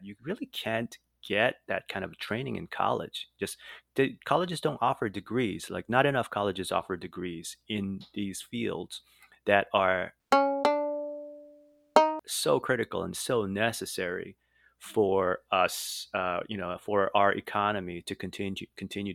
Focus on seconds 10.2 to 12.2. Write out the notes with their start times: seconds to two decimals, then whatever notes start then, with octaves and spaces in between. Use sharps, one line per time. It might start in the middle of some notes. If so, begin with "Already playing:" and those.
10.32 C#4
10.65 D4
11.96 D#4